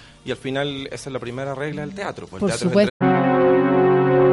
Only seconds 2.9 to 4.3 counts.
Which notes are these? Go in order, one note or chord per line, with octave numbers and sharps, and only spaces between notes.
C#3 F#3 C4 F#4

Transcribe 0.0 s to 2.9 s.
y al final esa es la primera regla del teatro, pues Por el teatro supuesto.